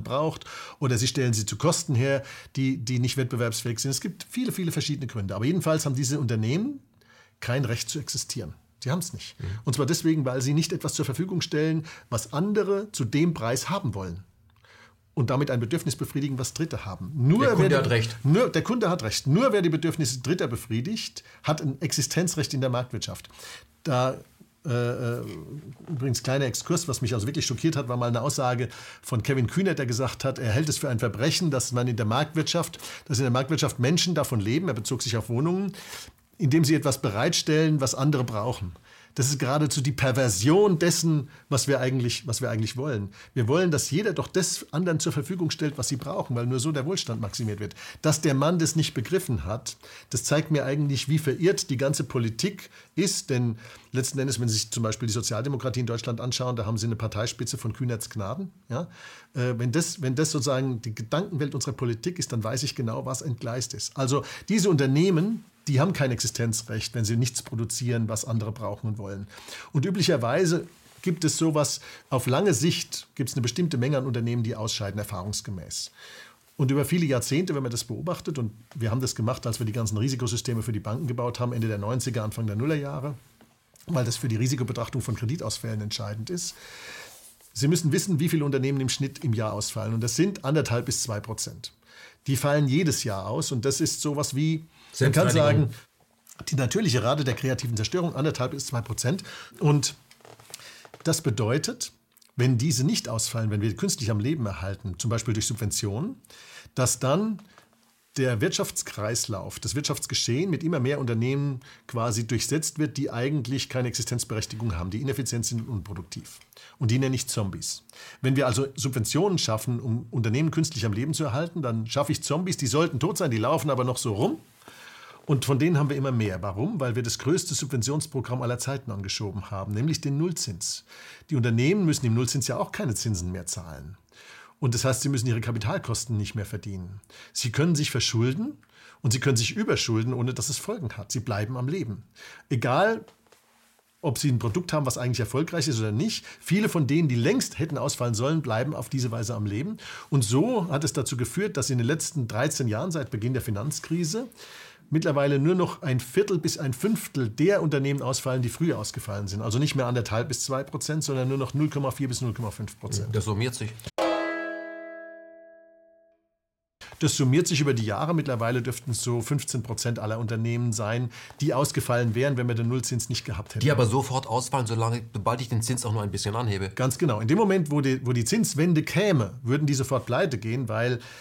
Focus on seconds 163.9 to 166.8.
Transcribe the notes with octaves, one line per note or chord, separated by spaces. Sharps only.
G#3 E4